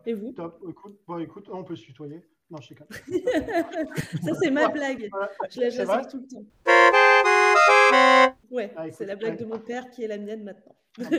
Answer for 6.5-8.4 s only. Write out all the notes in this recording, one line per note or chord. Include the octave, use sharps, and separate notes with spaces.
F4 A#4 C5 C#5 B5
G#4 C5 G5 A5
F#4 G#4 C6 D#6
D#5 F5 D#6 E6
G#4 C5 G#5 D6 E6
C4 C5 C#5 F#5 B5